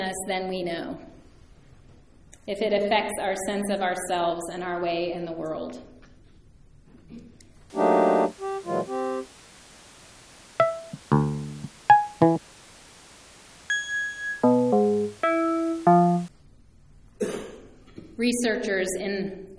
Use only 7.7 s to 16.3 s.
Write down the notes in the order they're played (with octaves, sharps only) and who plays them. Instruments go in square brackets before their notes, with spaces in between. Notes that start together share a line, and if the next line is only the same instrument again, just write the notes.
[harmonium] F#3 A3 A#3 D4 D#4 G4
G4
A#2 E3 F#3 G#3 F4
C4 G4
[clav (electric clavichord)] E5
D2
G#5
E3
[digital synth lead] G#6
B2
G#2
E4
F3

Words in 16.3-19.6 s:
Researchers, in